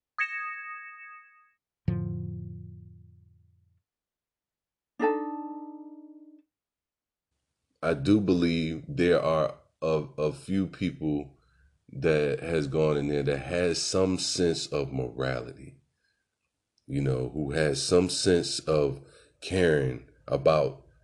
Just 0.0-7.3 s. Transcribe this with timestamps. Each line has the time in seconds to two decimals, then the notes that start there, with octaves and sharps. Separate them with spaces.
0.18 D#6 G#6 A#6 C#7 E7
1.88 F2 A2 D3 F3
4.99 D4 D#4 A4 A5